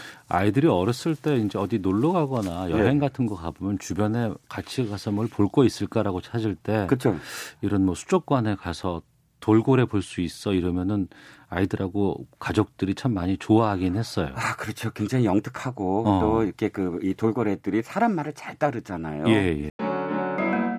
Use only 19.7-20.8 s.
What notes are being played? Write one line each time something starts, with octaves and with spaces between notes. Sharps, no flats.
D3 F#3 C#4
D3 F#3 C#4
F#3 G3 B3 E4
A#3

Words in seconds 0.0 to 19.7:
아이들이 어렸을 때 이제 어디 놀러 가거나 여행 네. 같은 거 가보면 주변에 같이 가서 뭘 볼 거 있을까라고 찾을 때 그렇죠. 이런 뭐 수족관에 가서 돌고래 볼 수 있어 이러면은 아이들하고 가족들이 참 많이 좋아하긴 했어요. 아 그렇죠. 굉장히 영특하고 어. 또 이렇게 그 이 돌고래들이 사람 말을 잘 따르잖아요. 예, 예.